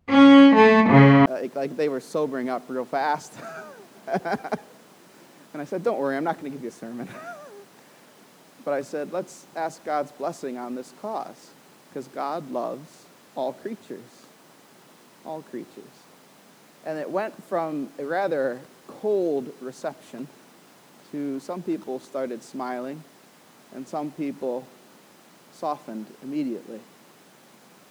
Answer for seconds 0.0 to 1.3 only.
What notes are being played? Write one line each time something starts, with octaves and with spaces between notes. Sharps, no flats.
C#4
A3
C#3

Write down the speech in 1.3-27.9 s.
Uh, like, like they were sobering up real fast. and I said, don't worry, I'm not going to give you a sermon. but I said, let's ask God's blessing on this cause because God loves all creatures. All creatures. And it went from a rather cold reception to some people started smiling and some people softened immediately